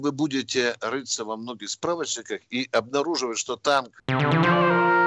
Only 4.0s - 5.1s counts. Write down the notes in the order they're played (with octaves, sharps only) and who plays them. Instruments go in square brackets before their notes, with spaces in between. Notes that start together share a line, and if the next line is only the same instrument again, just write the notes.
[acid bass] C3
D3
E3
[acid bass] F3 [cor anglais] C5
[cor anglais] D5
C5
A#4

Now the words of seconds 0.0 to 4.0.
вы будете рыться во многих справочниках и обнаруживать, что танк